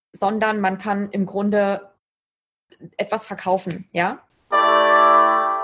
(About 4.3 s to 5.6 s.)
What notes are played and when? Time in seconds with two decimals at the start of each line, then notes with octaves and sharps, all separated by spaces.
4.52 A3 E4 G4 D5
4.94 D5